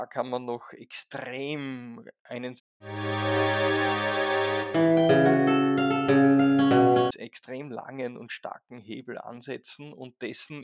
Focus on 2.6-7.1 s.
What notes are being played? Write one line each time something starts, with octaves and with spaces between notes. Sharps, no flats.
G#2 D#4 G4 C#5 G#6 A6
E3
G5
C#3
F#4
A4
F5
A4
C#3
F5
C#4
B2
C#4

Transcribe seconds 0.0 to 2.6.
kann man noch extrem, einen